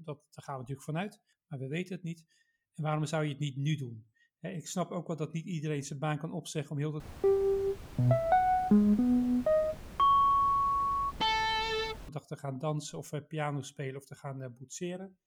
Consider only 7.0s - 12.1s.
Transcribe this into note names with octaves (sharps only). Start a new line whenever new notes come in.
G4
B2
E5
F#5
G#3
B3
D#5
C#6
A4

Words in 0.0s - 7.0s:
Dat, daar gaan we natuurlijk vanuit, maar we weten het niet. En waarom zou je het niet nu doen? Hè, ik snap ook wel dat niet iedereen zijn baan kan opzeggen om heel de